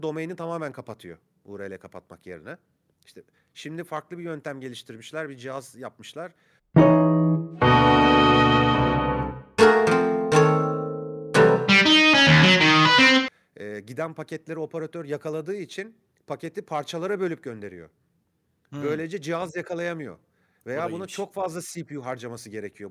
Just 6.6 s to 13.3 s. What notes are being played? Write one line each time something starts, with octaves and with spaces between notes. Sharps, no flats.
E3 D#4 G#4 C#5
D2 B2 A#3 F#4 D#5
C2
A3 A#3 F#4 G#4 A#4
F3 C4
D#3 C4 A4 C#5
C3 E3 F#3 G3 A3
G3
D#4
C#4
D#2
F#3
D#3
B4
C4